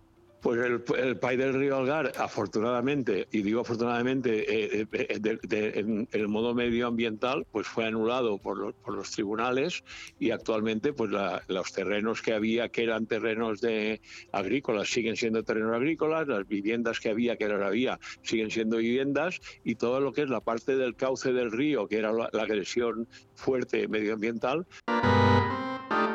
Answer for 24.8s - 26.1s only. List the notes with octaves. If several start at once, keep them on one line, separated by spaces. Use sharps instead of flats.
A#3 D4 F4 B4
G2 B2 G#3 B3 A#4 B4
C4
A3 D4 D#4 F4 G4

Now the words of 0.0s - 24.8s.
Pues el, PAI del Río Algar, afortunadamente, y digo afortunadamente, eh, eh, de- en el modo medioambiental, pues fue anulado por los, tribunales y actualmente pues la- los terrenos que había, que eran terrenos de agrícolas, siguen siendo terrenos agrícolas, las viviendas que había, que las había, siguen siendo viviendas y todo lo que es la parte del cauce del río, que era la, la agresión fuerte medioambiental,